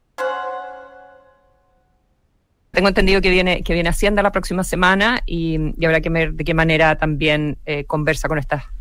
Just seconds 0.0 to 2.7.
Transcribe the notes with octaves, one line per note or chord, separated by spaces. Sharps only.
C#4 C5 F#5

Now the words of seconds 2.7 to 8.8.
tengo entendido que viene, que viene Hacienda la próxima semana y, y habrá que ver de qué manera también eh, conversa con estas